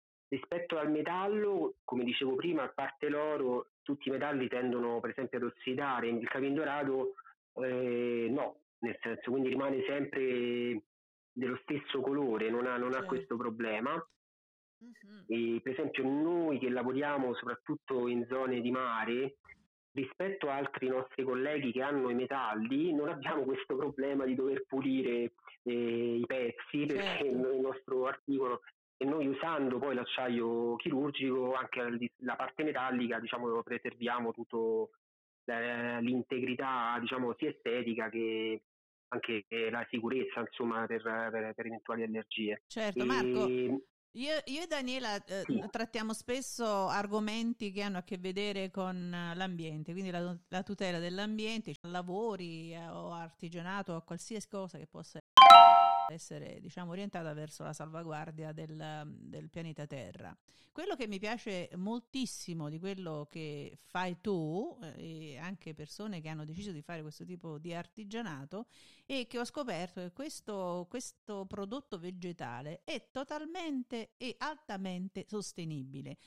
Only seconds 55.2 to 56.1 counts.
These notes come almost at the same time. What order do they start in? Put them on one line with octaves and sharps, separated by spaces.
C6 G5 F5 E6 A#5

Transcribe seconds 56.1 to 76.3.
essere diciamo, orientata verso la salvaguardia del, del, pianeta Terra. Quello che mi piace moltissimo di quello che fai tu eh, e anche persone che hanno deciso di fare questo tipo di artigianato è che ho scoperto che questo, questo prodotto vegetale è totalmente e altamente estremamente sostenibile.